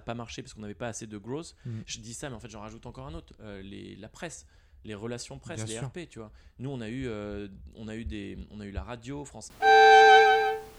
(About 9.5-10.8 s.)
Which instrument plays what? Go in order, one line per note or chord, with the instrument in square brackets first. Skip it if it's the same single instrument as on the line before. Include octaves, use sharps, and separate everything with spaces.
[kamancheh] A4 G5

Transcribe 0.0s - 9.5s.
pas marché parce qu'on n'avait pas assez de growth, Mhm. je dis ça mais en fait j'en rajoute encore un autre, euh, les, la presse, les relations presse, Bien les sûr. RP, tu vois. Nous on a eu, euh, on a eu des, on a eu la radio, France